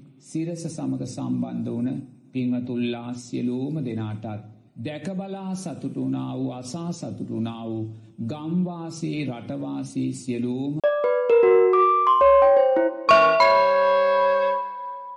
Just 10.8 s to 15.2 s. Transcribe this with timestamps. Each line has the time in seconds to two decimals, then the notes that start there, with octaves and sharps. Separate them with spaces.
10.84 D5
11.04 B4
11.30 A#4
11.43 F#4
11.73 D6
12.07 C6
12.21 C#5
12.42 G5
12.57 C5
12.76 E4
13.09 E3 C#4 A#4 E5 C#6
13.40 G3 C5 C#5 B5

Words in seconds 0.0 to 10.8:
සිරස සමග සම්බන්ධ වන පින්වතුල්ලා සියලූම දෙනාටත් දැකබලා සතුටුනා වූ අසා සතුටුනා වූ ගම්වාසී රටවාසී සියලූම